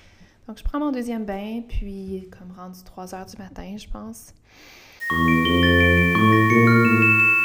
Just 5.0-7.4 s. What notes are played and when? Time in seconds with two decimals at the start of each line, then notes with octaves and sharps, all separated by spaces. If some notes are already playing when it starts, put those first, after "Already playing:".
Already playing: A#6
5.10 E2 C#6
5.28 D7
5.45 F2 G7
5.63 A6
5.80 D7
5.97 D7
6.15 A2 C#6
6.32 A#6
6.50 A#2 C#7
6.67 F6
6.84 A2 E7
7.02 E7
7.20 E7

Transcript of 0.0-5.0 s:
Donc, je prends mon deuxième bain, puis comme rendu 3 heures du matin, je pense.